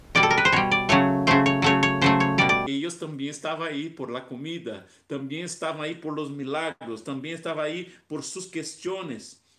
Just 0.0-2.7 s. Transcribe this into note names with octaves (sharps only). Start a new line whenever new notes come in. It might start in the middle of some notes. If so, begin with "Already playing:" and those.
B2 G3 D5
A4
A#4
B4
C5
B2 G3 C#5
D5
C#3 F#3 A3 C#5
C#3 F#3 A3 C5
C#5
C#3 F#3 A3 C#5
C#5
C#3 F#3 A3 C5
C#5
B2 G3 D5
D5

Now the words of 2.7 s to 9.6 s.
ellos también estaban ahí por la comida, también estaban ahí por los milagros, también estaban ahí por sus cuestiones.